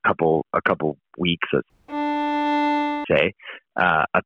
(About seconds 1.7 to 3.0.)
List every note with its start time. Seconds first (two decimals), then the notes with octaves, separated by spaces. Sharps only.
1.91 D4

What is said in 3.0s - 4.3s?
say, uh, a